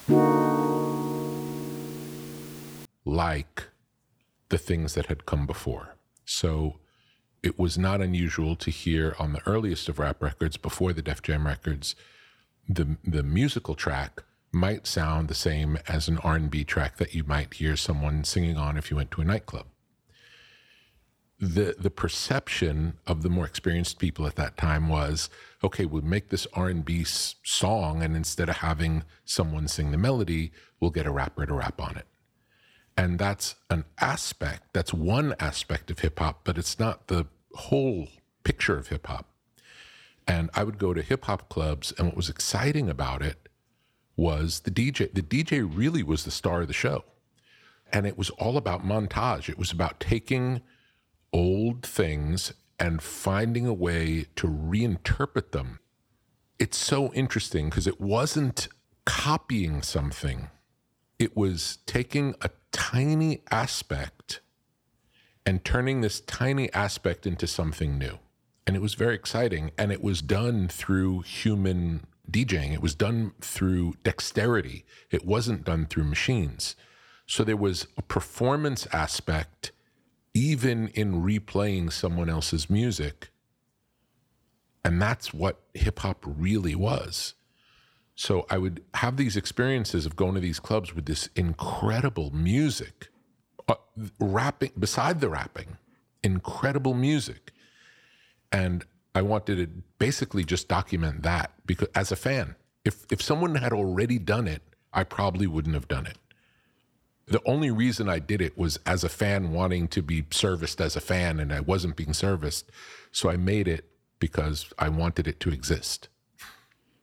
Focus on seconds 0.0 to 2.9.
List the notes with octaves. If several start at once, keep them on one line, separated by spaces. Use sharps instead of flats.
D3 A#3 D#4 F#4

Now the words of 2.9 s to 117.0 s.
like the things that had come before. So it was not unusual to hear on the earliest of rap records, before the Def Jam records, the the musical track might sound the same as an R&B track that you might hear someone singing on if you went to a nightclub the the perception of the more experienced people at that time was okay we'll make this r&b song and instead of having someone sing the melody we'll get a rapper to rap on it. And that's an aspect that's one aspect of hip-hop but it's not the whole picture of hip-hop and i would go to hip-hop clubs and what was exciting about it was the dj the dj really was the star of the show. And it was all about montage. It was about taking old things and finding a way to reinterpret them. It's so interesting because it wasn't copying something, it was taking a tiny aspect and turning this tiny aspect into something new. And it was very exciting. And it was done through human DJing, it was done through dexterity, it wasn't done through machines. So there was a performance aspect even in replaying someone else's music. And that's what hip hop really was. So I would have these experiences of going to these clubs with this incredible music, uh, rapping, beside the rapping, incredible music. And I wanted to basically just document that because as a fan, if, if someone had already done it, I probably wouldn't have done it the only reason I did it was as a fan wanting to be serviced as a fan, and I wasn't being serviced. So I made it because I wanted it to exist.